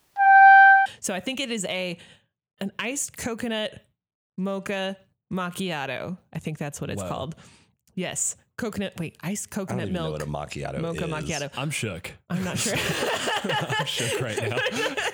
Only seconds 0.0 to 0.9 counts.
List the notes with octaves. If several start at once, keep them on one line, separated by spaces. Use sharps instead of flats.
G5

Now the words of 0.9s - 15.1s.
So I think it is a an iced coconut mocha macchiato. I think that's what it's Whoa. called. Yes. Coconut, wait, iced I don't coconut even know milk. what a macchiato mocha is. macchiato. I'm shook. I'm not sure. I'm shook right now.